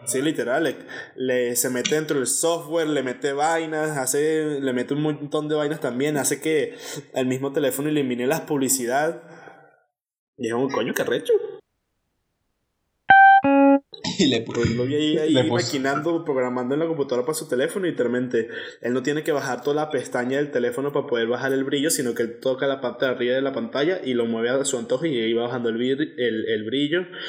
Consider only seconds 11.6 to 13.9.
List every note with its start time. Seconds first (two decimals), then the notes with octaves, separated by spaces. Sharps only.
13.10 G5
13.44 C#4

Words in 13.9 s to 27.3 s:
Y le pues lo vi ahí, ahí maquinando, programando en la computadora para su teléfono y literalmente él no tiene que bajar toda la pestaña del teléfono para poder bajar el brillo, sino que él toca la parte de arriba de la pantalla y lo mueve a su antojo y ahí va bajando el, el, el brillo